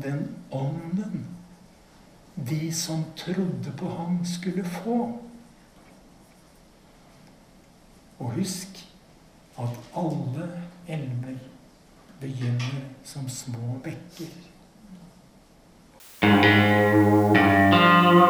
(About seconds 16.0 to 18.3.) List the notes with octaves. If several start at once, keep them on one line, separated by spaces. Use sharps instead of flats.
G#2
G2
G#2
G2
F3